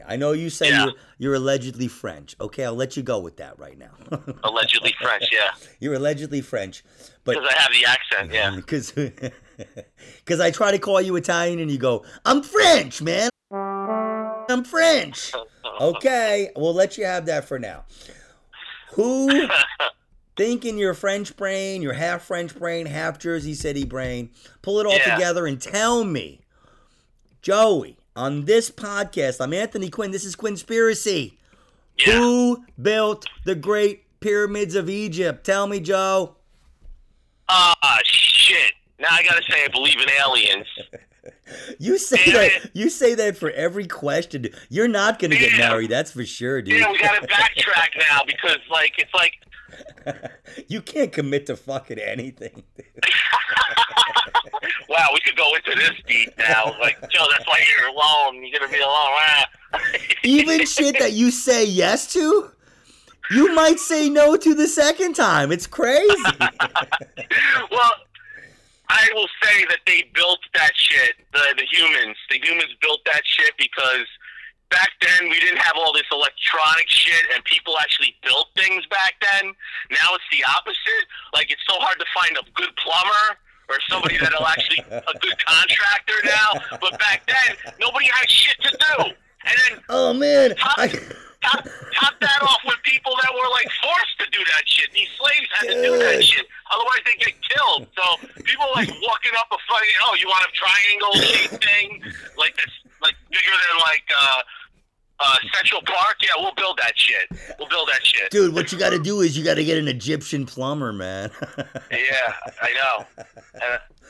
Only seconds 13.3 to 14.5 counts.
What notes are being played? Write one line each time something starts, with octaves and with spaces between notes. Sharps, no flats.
G3
A3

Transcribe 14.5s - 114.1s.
I'm French." okay, we'll let you have that for now. Who thinking your French brain, your half French brain, half Jersey City brain, pull it all yeah. together and tell me, Joey on this podcast. I'm Anthony Quinn. This is Quinnspiracy. Yeah. Who built the Great Pyramids of Egypt? Tell me, Joe. Ah, uh, shit. Now I gotta say I believe in aliens. you say Damn that. It. You say that for every question. You're not gonna Damn. get married. That's for sure, dude. Yeah, we gotta backtrack now because, like, it's like you can't commit to fucking anything. wow, we could go into this deep now. Like, Joe, that's why you're alone. You're gonna be alone. Even shit that you say yes to, you might say no to the second time. It's crazy. well, I will say that they built that shit. The the humans, the humans built that shit because back then we didn't have all this electronic shit and people actually built things back then. Now it's the opposite. Like it's so hard to find a good plumber or somebody that'll actually a good contractor now. But back then nobody had shit to do. And then Oh man. Top, I... top, top that off with people that were like forced to do that shit. These slaves had Dude. to do that shit. Otherwise they get killed. So people like walking up a fucking oh, you want a triangle shaped thing? Like this like bigger than like uh uh, Central Park, yeah, we'll build that shit. We'll build that shit. Dude, what you got to do is you got to get an Egyptian plumber, man. yeah, I know. Uh,